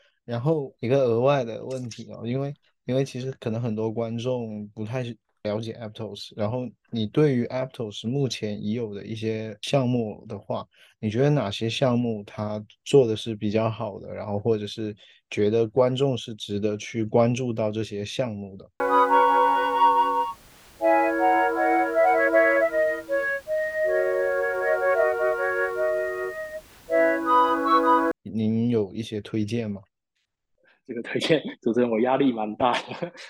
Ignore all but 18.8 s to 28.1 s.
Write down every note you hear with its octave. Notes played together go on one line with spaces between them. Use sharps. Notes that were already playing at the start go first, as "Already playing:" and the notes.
Already playing: C#4 F#4 B4
B5 D#6
A#5 C#6
E4 A#4 C#5 E5 G#5
F#5 A#5
D#5 F#5
E5
F#5
C#5 E5
C#5 E5
E5
D#5
C#5
D#5
F#4 A#4 C#5
D#5
C#5
E5
D#5
D#5
C#5
D#5
C#4 E4 B4 C#5 E5
B5 D#6
C#6 E6
B5 D#6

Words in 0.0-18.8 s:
然后一个额外的问题哦，因为因为其实可能很多观众不太 了解 Aptos，然后你对于 Aptos 目前已有的一些项目的话，你觉得哪些项目它做的是比较好的？然后或者是觉得观众是值得去关注到这些项目的？